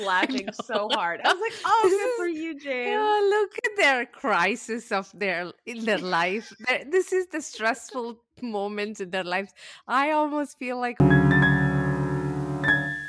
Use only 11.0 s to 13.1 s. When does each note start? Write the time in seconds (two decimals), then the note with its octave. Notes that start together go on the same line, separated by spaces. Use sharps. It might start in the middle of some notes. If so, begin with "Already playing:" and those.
Already playing: D2 C#3 F#3
11.10 G#6
11.31 A6
11.42 G#6
12.64 A6
12.68 G#6